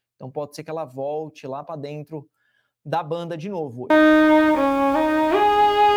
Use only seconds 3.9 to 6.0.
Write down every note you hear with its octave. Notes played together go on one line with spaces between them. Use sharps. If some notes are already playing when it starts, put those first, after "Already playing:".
Already playing: D#4
C#4
D#4
G#4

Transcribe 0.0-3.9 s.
Então pode ser que ela volte lá para dentro da banda de novo.